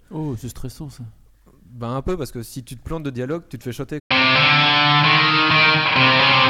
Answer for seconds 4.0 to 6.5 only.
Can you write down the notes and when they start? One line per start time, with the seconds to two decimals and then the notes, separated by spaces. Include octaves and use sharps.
4.12 C3
4.35 D3
5.05 D#3
5.51 D#3
5.96 C3
6.20 C#3
6.33 C3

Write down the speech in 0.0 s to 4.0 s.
Oh, c'est stressant ça. Ben un peu, parce que si tu te plantes de dialogue, tu te fais shotter,